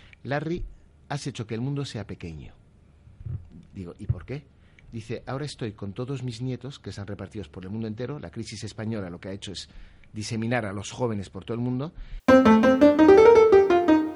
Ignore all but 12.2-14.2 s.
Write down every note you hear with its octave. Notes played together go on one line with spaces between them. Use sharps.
C4
A3
C4
D4
D#4
G4
A4
A#4
A4
G4
F4
D#4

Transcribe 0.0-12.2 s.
Larry, has hecho que el mundo sea pequeño. Digo, ¿y por qué? Dice, ahora estoy con todos mis nietos que están repartidos por el mundo entero. La crisis española lo que ha hecho es diseminar a los jóvenes por todo el mundo.